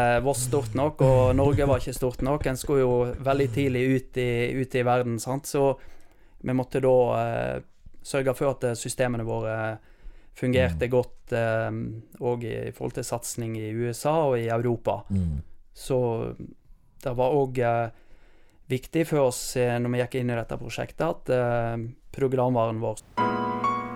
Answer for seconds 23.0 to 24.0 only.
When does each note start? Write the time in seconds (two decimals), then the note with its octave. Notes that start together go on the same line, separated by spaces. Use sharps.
23.17 A#2 G#3 B3 E4 B5
23.64 C#6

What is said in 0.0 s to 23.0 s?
Voss stort nok, og Norge var ikke stort nok. En skulle jo veldig tidlig ut i, ut i verden, sant. Så vi måtte da eh, sørge for at systemene våre fungerte godt òg i forhold til satsing i USA og i Europa. Mm. Så det var òg eh, viktig for oss eh, når vi gikk inn i dette prosjektet, at eh, programvaren vår